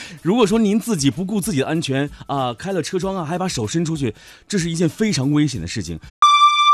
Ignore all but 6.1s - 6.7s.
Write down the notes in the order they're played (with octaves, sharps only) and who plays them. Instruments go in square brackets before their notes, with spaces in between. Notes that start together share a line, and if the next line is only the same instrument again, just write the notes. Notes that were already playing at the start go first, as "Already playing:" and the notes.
[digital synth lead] D6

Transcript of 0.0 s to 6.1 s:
如果说您自己不顾自己的安全啊，开了车窗啊，还把手伸出去，这是一件非常危险的事情。